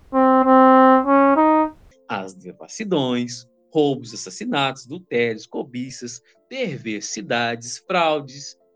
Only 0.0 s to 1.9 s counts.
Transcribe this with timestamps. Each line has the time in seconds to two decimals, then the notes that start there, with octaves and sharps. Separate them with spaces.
0.14 C4
0.45 C4
1.06 C#4
1.36 D#4